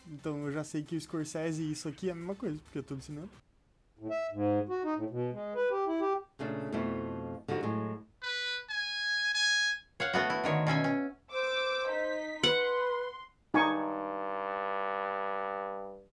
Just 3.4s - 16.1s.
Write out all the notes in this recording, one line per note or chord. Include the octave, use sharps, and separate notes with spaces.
A2
E5
G#2
F#4
D#4
A2
B2
G#3
B4
G4
E4
G4
A#2 C#3 A3 D4
F2 B2 F3 A3 E4
D3 F3 D#4 F#4 G4
A2 F#3 G#3
B4
G#5
G#5
C#5 F5 F#5
A3 B3 F#4
E4
D3 D#3 C#5
B2 C#4 E5 G#5
C#4
C5 D6 E6 D7
D#4 B6
B4 F#5 C6
G2 D#4 G#5 C#6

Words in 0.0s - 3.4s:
Então eu já sei que o Scorsese e isso aqui é a mesma coisa, porque é tudo cinema.